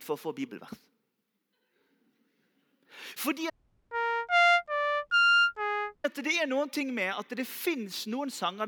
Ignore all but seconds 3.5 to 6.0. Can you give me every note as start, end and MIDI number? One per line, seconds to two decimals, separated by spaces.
3.93 4.21 70
4.31 4.57 77
4.70 4.99 74
5.13 5.47 89
5.58 5.88 68